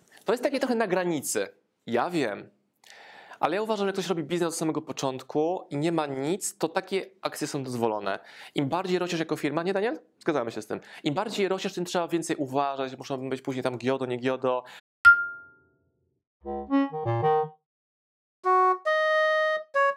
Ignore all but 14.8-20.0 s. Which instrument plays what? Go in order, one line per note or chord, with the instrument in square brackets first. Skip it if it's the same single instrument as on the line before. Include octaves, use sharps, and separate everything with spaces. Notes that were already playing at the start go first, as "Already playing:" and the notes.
[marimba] F6
[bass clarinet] C#2
C#4
D#3
A#2
D#3
[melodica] F#4
D#5
C#5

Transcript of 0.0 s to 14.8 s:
To jest takie trochę na granicy. Ja wiem. Ale ja uważam, że jak ktoś robi biznes od samego początku i nie ma nic, to takie akcje są dozwolone. Im bardziej rośniesz jako firma, nie Daniel? Zgadzamy się z tym. Im bardziej rośniesz, tym trzeba więcej uważać. Muszą być później tam GIODO, nie GIODO,